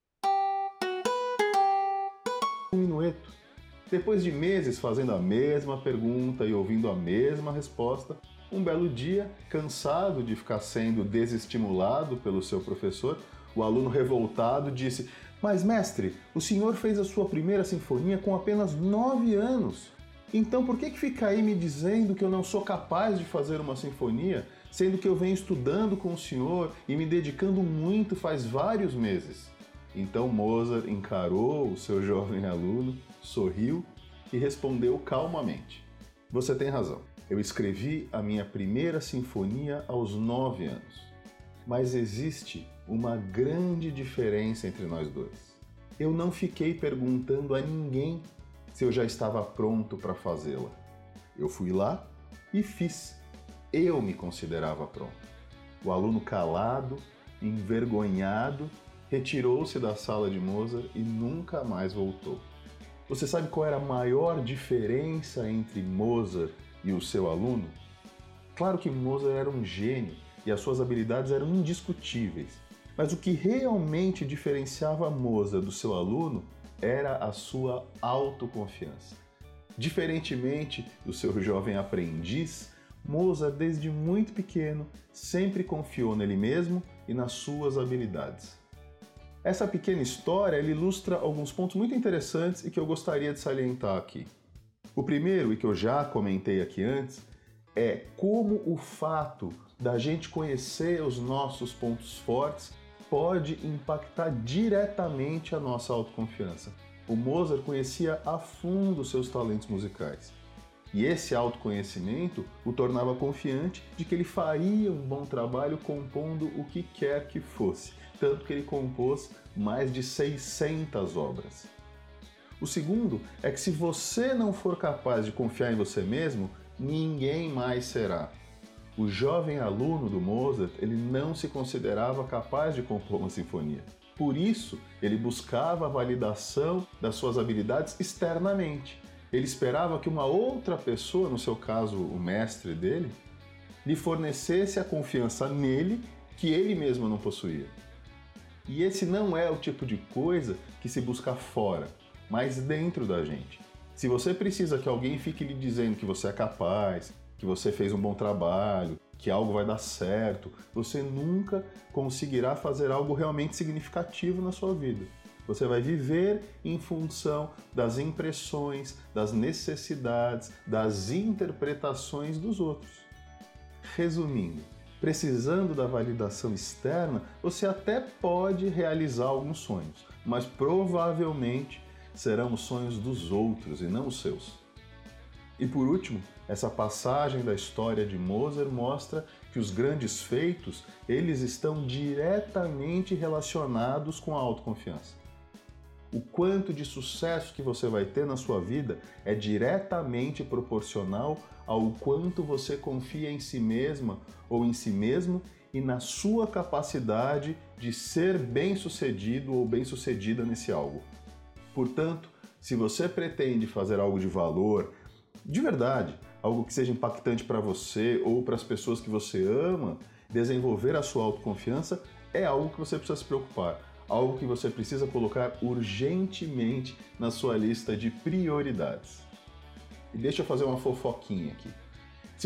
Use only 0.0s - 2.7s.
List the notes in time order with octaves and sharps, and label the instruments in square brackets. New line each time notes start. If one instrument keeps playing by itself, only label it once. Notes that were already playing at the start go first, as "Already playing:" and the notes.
[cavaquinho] G4
F#4
B4
G#4
G4
B4
C#6